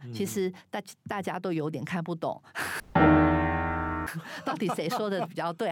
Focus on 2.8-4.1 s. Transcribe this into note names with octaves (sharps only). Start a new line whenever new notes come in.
E2 D#3